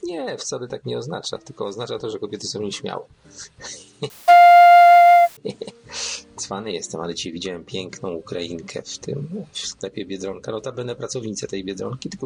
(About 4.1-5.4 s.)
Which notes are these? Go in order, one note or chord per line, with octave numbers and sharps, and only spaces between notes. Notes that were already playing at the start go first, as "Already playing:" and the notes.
F5